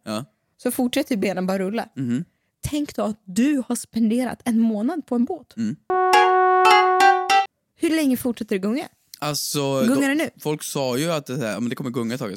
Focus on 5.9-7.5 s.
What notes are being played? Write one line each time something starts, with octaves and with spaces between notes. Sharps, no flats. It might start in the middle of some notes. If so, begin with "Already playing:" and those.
Already playing: F#4
G#4 A#4
A4
G#4
G4
G4 A4